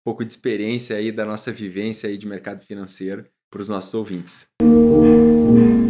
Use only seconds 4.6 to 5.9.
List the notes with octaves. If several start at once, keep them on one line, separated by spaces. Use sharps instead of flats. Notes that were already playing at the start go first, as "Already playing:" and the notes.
Already playing: D#2 D#3 A#3
D#2 D#3 A#3
A#2 G#3 C4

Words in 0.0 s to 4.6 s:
pouco de experiência aí da nossa vivência aí de mercado financeiro para os nossos ouvintes.